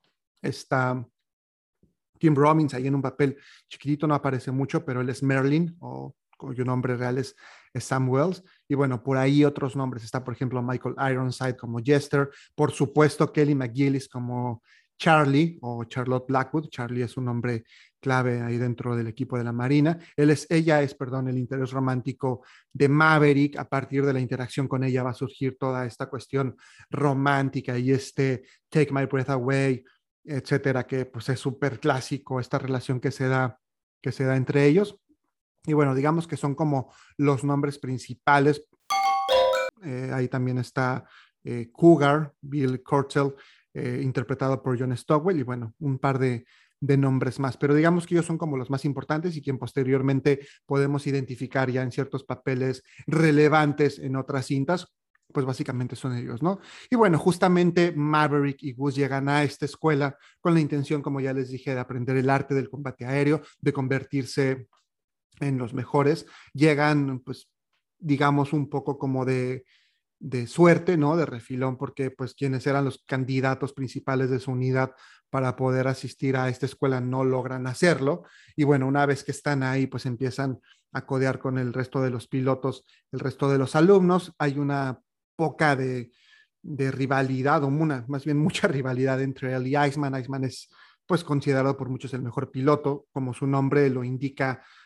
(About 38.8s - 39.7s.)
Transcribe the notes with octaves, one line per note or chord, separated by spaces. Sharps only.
G5 D6
G5 C#6
C5 C#5 D#5 F5 B5
E6 F#6 D7